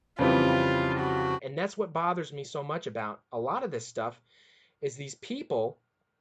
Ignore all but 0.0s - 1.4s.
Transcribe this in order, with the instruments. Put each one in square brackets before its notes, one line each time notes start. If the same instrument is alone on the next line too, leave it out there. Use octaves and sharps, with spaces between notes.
[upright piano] F2 C#3 E3 G3 C4 [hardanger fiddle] F4
[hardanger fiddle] F#4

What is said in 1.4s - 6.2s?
And that's what bothers me so much about a lot of this stuff is these people,